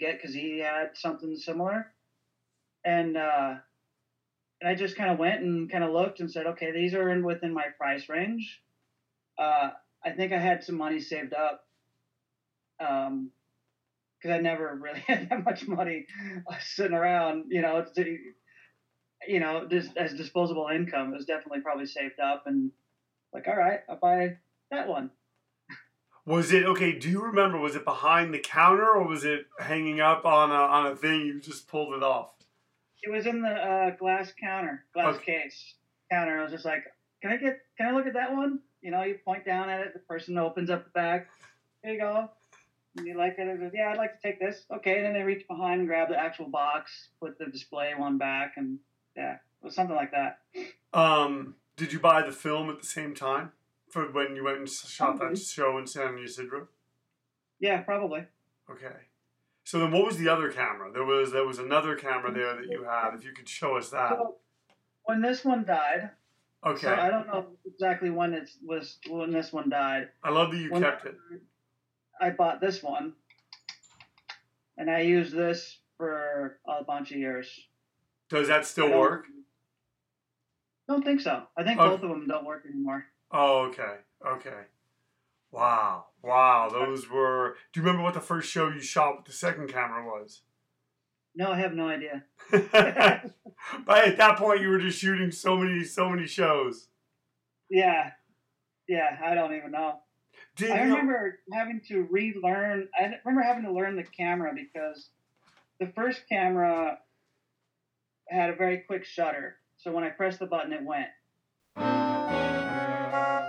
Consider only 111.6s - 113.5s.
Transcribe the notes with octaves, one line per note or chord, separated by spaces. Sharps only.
A#2 C4 D4
E2 C#4 F#5
C3 C#4
C#4 F5